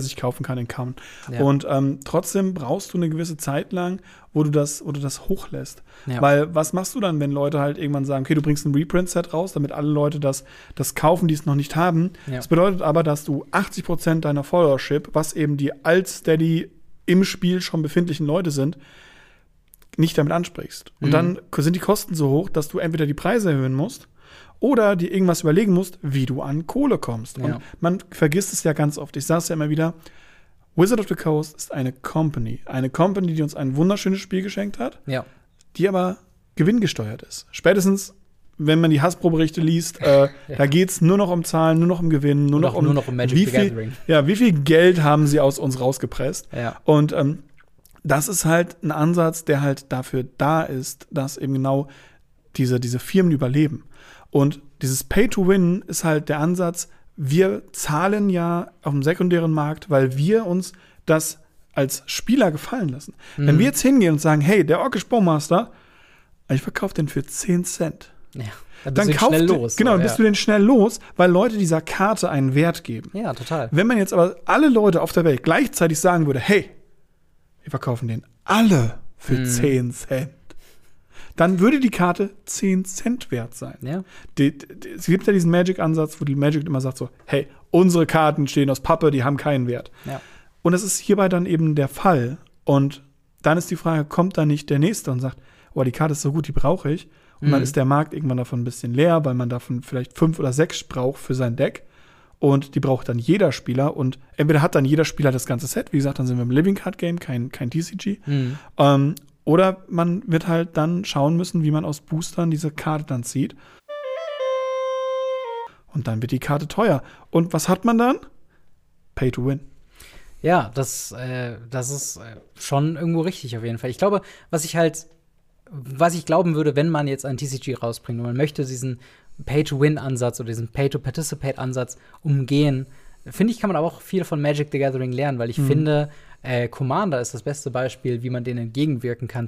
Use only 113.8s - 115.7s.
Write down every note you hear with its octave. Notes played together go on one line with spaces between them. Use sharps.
D5
C5
E5
D5
C5
A#4